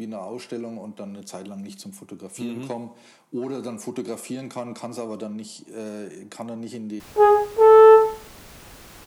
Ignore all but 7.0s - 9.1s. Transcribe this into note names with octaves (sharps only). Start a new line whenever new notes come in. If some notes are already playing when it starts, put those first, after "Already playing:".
G#4
A4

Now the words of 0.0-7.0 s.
eine Ausstellung und dann eine Zeit lang nicht zum Fotografieren mhm. komme. Oder dann fotografieren kann, kann es aber dann nicht, äh, kann dann nicht in die